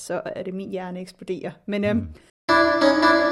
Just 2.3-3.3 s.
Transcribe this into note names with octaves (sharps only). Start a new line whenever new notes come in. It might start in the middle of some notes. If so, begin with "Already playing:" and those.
D4 E4
C#4 D#4
D4 E4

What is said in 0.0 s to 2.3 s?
så er det min hjerne eksploderer. Men, øhm,